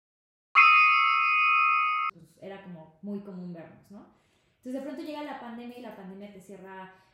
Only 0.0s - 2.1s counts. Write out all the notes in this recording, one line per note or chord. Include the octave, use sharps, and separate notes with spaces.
C#6 D#6 E6 C7 C#7 D#7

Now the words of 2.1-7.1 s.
pues era como muy común vernos, ¿no? Entonces de pronto llega la pandemia y la pandemia te cierra